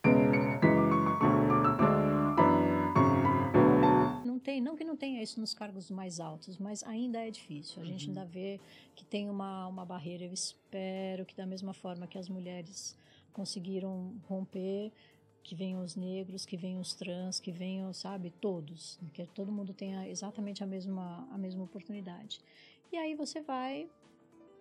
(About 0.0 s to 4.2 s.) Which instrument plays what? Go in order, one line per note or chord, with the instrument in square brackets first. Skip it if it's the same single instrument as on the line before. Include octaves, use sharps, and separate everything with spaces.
[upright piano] E1 E2 C#3 G#3 B3 D7
C#7
F#2 C#3 E3 G#3 B6
D6
C#6
C#6
E1 D2 D3 A3 C#6
D6
E6
D2 D3 G#3 D4 D6
F#2 E3 B3 D4 B5
G#1 F#2 C#3 C#6
B5
E1 D2 D3 F#3 B3
A5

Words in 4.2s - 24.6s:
não tem, não que não tenha isso nos cargos mais altos, mas ainda é difícil. A gente Uhum. ainda vê que tem uma, uma barreira. Eu espero que da mesma forma que as mulheres conseguiram romper, que venham os negros, que venham os trans, que venham, sabe, todos, que todo mundo tenha exatamente a mesma, a mesma oportunidade. E aí você vai